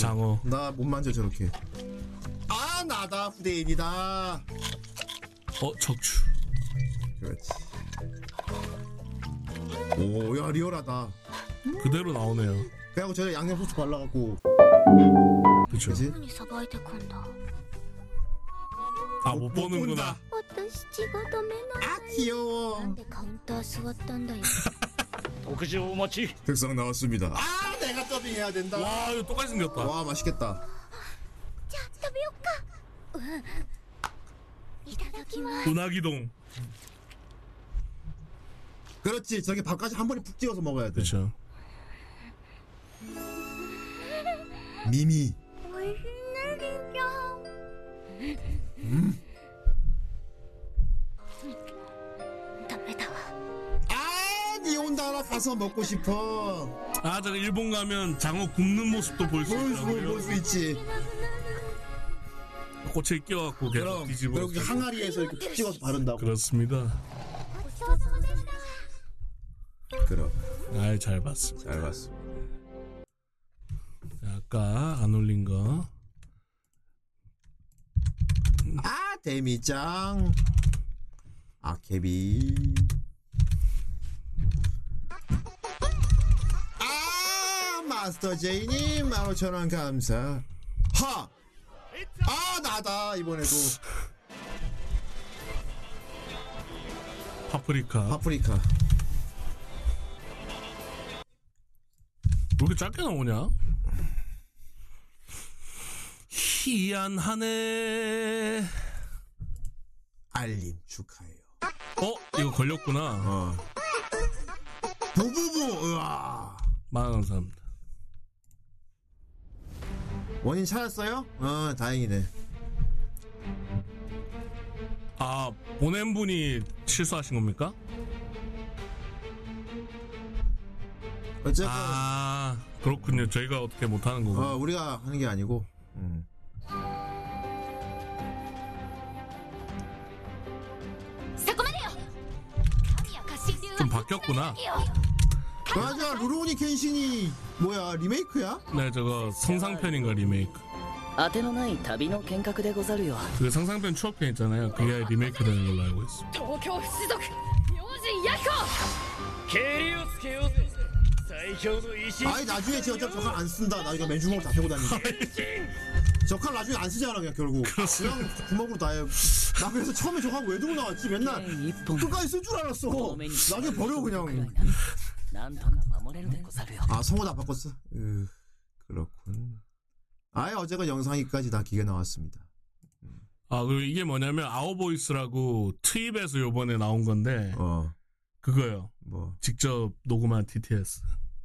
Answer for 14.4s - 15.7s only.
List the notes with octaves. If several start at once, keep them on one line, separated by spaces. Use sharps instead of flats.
C5
D5
E5
F#2 D3 G3 F#5
G5
B5